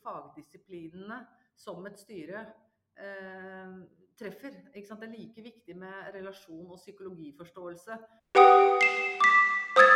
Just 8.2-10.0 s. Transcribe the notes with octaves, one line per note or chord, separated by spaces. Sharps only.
G4 B4 F#5 G5 D#6
C7 E7
D6 B6
C5 D#6 E6 G#6 A6